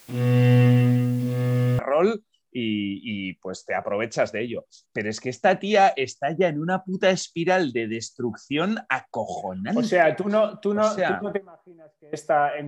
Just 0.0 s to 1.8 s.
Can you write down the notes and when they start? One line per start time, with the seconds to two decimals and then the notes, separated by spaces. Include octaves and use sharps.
0.12 B2
1.24 B2